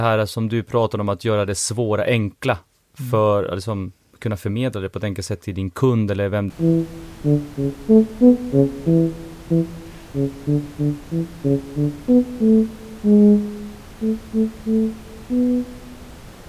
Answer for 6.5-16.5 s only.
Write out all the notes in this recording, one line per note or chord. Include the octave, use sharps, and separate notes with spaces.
E3
D3
C#3
A3
B3
C#3
E3
E3
C#3
D3
D3
E3
C#3
D3
B3
A3
G#3
A3
A3
A3
B3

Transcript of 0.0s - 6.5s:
här som du pratar om, att göra det svåra enkla, för att liksom kunna förmedla det på ett enkelt sätt till din kund eller vem